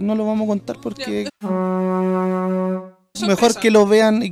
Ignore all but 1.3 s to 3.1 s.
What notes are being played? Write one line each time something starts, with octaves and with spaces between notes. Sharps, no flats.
G#3
F#3